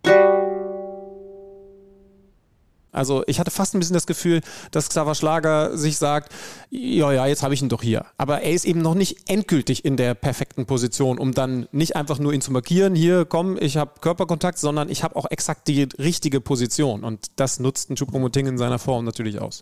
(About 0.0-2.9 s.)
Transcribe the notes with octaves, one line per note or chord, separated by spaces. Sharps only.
G3 F#4 C#6